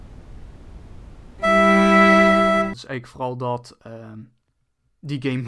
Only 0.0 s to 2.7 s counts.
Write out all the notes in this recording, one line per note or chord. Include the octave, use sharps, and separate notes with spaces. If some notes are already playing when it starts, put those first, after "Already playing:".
G3 E4 E5